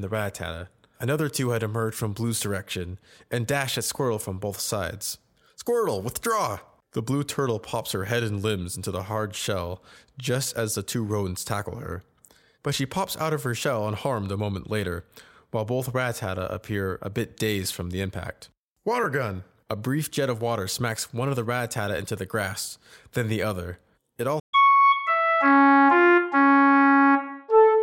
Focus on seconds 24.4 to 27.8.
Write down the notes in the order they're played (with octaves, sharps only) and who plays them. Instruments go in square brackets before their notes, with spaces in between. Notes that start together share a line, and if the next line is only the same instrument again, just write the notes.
[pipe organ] C#6
E5
C#4
F4
C#4
[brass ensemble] A4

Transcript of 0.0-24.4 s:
the Rattata. Another two had emerged from Blue's direction and dashed at Squirtle from both sides. Squirtle, withdraw! The blue turtle pops her head and limbs into the hard shell just as the two rodents tackle her. But she pops out of her shell unharmed a moment later, while both Rattata appear a bit dazed from the impact. Water gun! A brief jet of water smacks one of the Rattata into the grass, then the other. It all